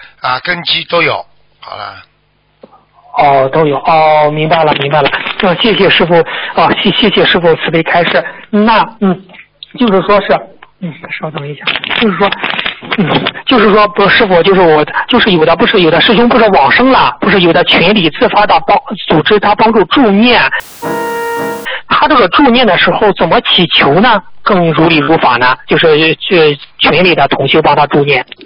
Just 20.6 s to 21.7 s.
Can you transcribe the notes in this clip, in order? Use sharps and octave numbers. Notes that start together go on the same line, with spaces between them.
C#3 E3 G#3 E4 A#4
C#3 E3 G#3 E4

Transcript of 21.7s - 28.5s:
他这个助念的时候怎么祈求呢？更如理如法呢？就是去群里的同修帮他助念。